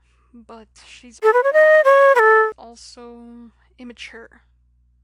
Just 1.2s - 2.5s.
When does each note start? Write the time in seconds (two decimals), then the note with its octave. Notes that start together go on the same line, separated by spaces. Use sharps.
1.23 A4
1.33 B4
1.43 C#5
1.53 D#5
1.85 C#5
2.15 B4
2.19 A4